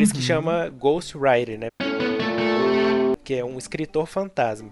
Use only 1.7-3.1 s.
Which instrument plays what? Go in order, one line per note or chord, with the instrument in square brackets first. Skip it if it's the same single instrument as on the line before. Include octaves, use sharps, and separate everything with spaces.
[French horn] A2 [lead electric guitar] C#4
[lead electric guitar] B3
[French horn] A#2 [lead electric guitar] A3
[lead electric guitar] A3
[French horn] C3